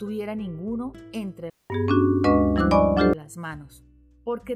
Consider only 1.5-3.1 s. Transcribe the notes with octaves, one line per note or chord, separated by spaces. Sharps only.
G2 B3 G#4
C#4 D4 F#4
D2 G#3 D4 B4 D#5 C#6
F3 G3 E4 C5 D6 F#6
D5 D#5 G#5 B5 C#6 D6
F#3 D4 F4 G4 A4 C5